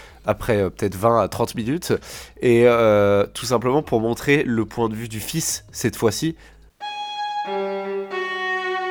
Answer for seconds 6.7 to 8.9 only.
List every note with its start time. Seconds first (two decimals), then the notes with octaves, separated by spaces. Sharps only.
6.81 G#5
7.45 G3
8.11 F#4